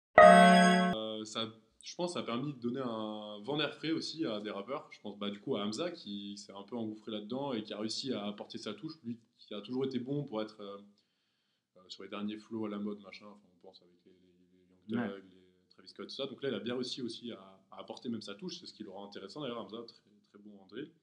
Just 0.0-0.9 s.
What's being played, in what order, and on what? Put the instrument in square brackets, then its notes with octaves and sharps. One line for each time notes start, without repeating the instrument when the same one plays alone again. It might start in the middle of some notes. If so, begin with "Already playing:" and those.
[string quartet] F#3 A3 G#6 [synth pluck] D#5 [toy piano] F5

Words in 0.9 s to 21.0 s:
ça, je pense, ça a permis de donner un vent d'air frais aussi à des rappeurs. Je pense, bah, du coup, à Hamza qui s'est un peu engouffré là-dedans et qui a réussi à apporter sa touche. Lui, qui a toujours été bon pour être euh, euh, sur les derniers flows à la mode, machin. Enfin, on pense avec les, les, les Young Thug, les Travis Scott, tout ça. Donc là, il a bien réussi aussi à, à apporter même sa touche. C'est ce qui le rend intéressant d'ailleurs, Hamza, très, très bon en drill.